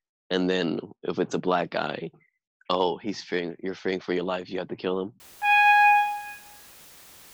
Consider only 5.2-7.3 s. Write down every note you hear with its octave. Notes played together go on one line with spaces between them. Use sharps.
G#5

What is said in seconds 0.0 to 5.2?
And then if it's a black guy, oh, he's fearing, you're fearing for your life, you have to kill him.